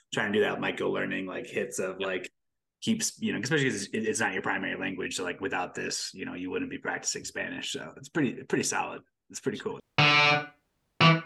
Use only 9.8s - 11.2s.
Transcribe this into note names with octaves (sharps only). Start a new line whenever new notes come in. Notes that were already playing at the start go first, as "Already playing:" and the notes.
D3
E3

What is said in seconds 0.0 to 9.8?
trying to do that micro learning like hits of like keeps you know especially because it's, it's not your primary language. So like without this, you know, you wouldn't be practicing Spanish. So it's pretty pretty solid. It's pretty cool.